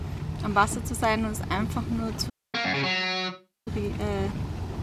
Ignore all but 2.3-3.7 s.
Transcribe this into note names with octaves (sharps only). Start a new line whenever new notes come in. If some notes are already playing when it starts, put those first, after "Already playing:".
A#3
F#2
C#3
F#3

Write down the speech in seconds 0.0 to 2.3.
Am Wasser zu sein und es einfach nur zu.